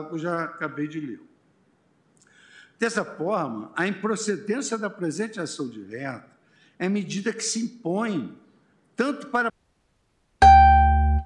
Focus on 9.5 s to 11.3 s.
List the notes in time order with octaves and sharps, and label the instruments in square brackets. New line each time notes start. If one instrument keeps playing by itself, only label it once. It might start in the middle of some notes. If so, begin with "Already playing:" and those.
[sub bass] D2 [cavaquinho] G5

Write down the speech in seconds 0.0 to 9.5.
que eu já acabei de ler. Dessa forma, a improcedência da presente ação direta é medida que se impõe tanto para